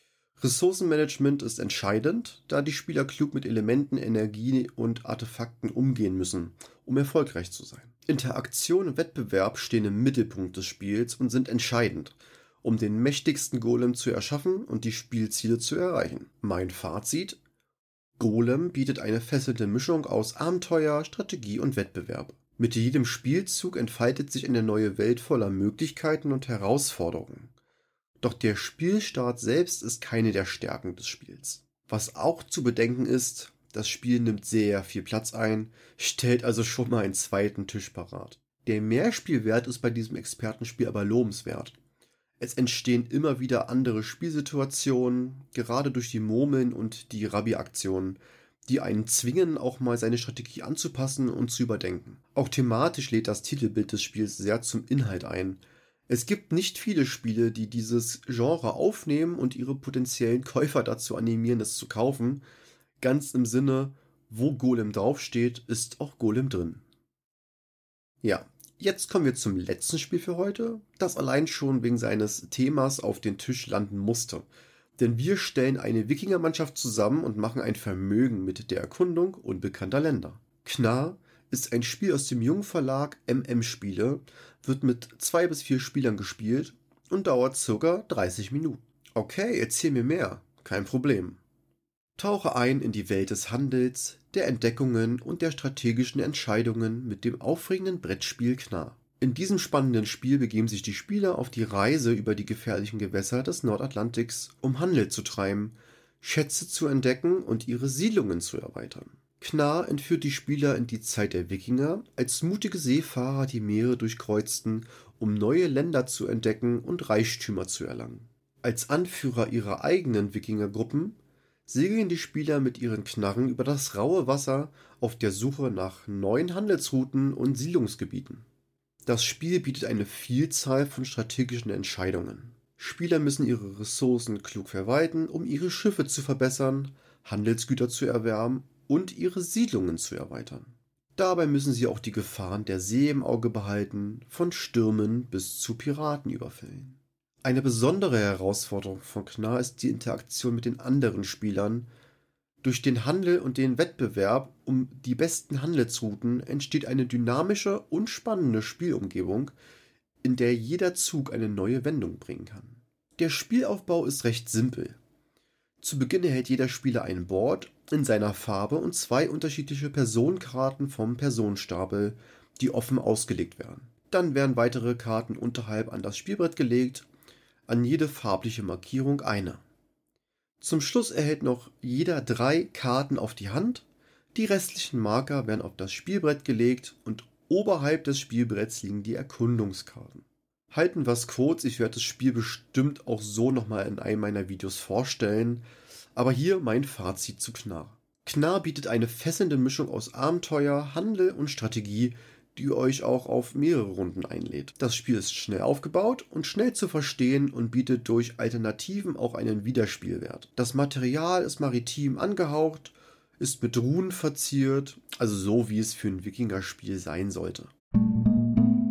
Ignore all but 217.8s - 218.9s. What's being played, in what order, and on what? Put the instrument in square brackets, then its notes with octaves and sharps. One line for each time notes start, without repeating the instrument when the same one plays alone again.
[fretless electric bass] A#2 G3 A3
A#2
G#3 A#3
A#2
A#2 A3 B3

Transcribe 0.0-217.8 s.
Ressourcenmanagement ist entscheidend, da die Spieler klug mit Elementen, Energie und Artefakten umgehen müssen, um erfolgreich zu sein. Interaktion und Wettbewerb stehen im Mittelpunkt des Spiels und sind entscheidend, um den mächtigsten Golem zu erschaffen und die Spielziele zu erreichen. Mein Fazit? Golem bietet eine fesselnde Mischung aus Abenteuer, Strategie und Wettbewerb. Mit jedem Spielzug entfaltet sich eine neue Welt voller Möglichkeiten und Herausforderungen. Doch der Spielstart selbst ist keine der Stärken des Spiels. Was auch zu bedenken ist, das Spiel nimmt sehr viel Platz ein, stellt also schon mal einen zweiten Tisch parat. Der Mehrspielwert ist bei diesem Expertenspiel aber lobenswert. Es entstehen immer wieder andere Spielsituationen, gerade durch die Murmeln und die Rabbi-Aktionen, die einen zwingen, auch mal seine Strategie anzupassen und zu überdenken. Auch thematisch lädt das Titelbild des Spiels sehr zum Inhalt ein. Es gibt nicht viele Spiele, die dieses Genre aufnehmen und ihre potenziellen Käufer dazu animieren, es zu kaufen. Ganz im Sinne, wo Golem draufsteht, ist auch Golem drin. Ja, Jetzt kommen wir zum letzten Spiel für heute, das allein schon wegen seines Themas auf den Tisch landen musste. Denn wir stellen eine Wikingermannschaft zusammen und machen ein Vermögen mit der Erkundung unbekannter Länder. Knar ist ein Spiel aus dem Jungverlag MM Spiele, wird mit zwei bis vier Spielern gespielt und dauert circa 30 Minuten. Okay, erzähl mir mehr. Kein Problem. Tauche ein in die Welt des Handels, der Entdeckungen und der strategischen Entscheidungen mit dem aufregenden Brettspiel Knar. In diesem spannenden Spiel begeben sich die Spieler auf die Reise über die gefährlichen Gewässer des Nordatlantiks, um Handel zu treiben, Schätze zu entdecken und ihre Siedlungen zu erweitern. Knar entführt die Spieler in die Zeit der Wikinger, als mutige Seefahrer die Meere durchkreuzten, um neue Länder zu entdecken und Reichtümer zu erlangen. Als Anführer ihrer eigenen Wikingergruppen segeln die Spieler mit ihren Knarren über das raue Wasser auf der Suche nach neuen Handelsrouten und Siedlungsgebieten. Das Spiel bietet eine Vielzahl von strategischen Entscheidungen. Spieler müssen ihre Ressourcen klug verwalten, um ihre Schiffe zu verbessern, Handelsgüter zu erwerben und ihre Siedlungen zu erweitern. Dabei müssen sie auch die Gefahren der See im Auge behalten, von Stürmen bis zu Piratenüberfällen. Eine besondere Herausforderung von Knarr ist die Interaktion mit den anderen Spielern. Durch den Handel und den Wettbewerb um die besten Handelsrouten entsteht eine dynamische und spannende Spielumgebung, in der jeder Zug eine neue Wendung bringen kann. Der Spielaufbau ist recht simpel. Zu Beginn erhält jeder Spieler ein Board in seiner Farbe und zwei unterschiedliche Personenkarten vom Personenstapel, die offen ausgelegt werden. Dann werden weitere Karten unterhalb an das Spielbrett gelegt an jede farbliche Markierung eine. Zum Schluss erhält noch jeder drei Karten auf die Hand, die restlichen Marker werden auf das Spielbrett gelegt und oberhalb des Spielbretts liegen die Erkundungskarten. Halten wir es kurz, ich werde das Spiel bestimmt auch so nochmal in einem meiner Videos vorstellen, aber hier mein Fazit zu Knarr. Knarr bietet eine fesselnde Mischung aus Abenteuer, Handel und Strategie, die euch auch auf mehrere Runden einlädt. Das Spiel ist schnell aufgebaut und schnell zu verstehen und bietet durch Alternativen auch einen Wiederspielwert. Das Material ist maritim angehaucht, ist mit Runen verziert, also so wie es für ein Wikinger-Spiel sein sollte.